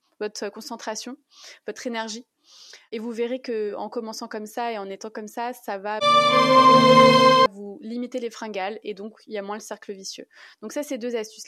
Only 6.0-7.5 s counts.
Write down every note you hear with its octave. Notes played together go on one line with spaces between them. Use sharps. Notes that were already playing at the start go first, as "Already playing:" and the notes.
Already playing: C3 D#3 A#3 D5 D6
C5 C6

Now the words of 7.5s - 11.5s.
vous limiter les fringales et donc il y a moins le cercle vicieux. Donc ça, c'est deux astuces.